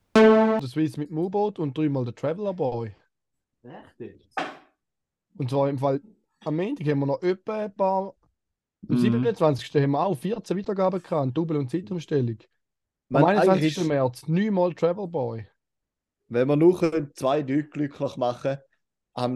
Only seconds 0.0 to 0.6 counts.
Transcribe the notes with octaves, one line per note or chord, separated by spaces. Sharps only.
A3